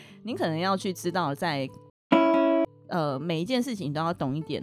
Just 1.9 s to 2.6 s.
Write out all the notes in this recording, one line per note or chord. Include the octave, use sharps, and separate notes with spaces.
C#4 E4
C#4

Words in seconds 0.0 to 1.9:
您可能要去知道在。